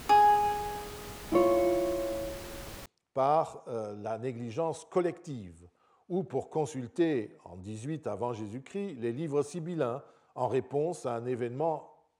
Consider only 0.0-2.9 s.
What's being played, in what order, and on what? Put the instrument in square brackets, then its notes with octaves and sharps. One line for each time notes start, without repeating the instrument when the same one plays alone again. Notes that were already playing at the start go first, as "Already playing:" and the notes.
[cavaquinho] G#4
[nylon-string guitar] E4 F4 C#5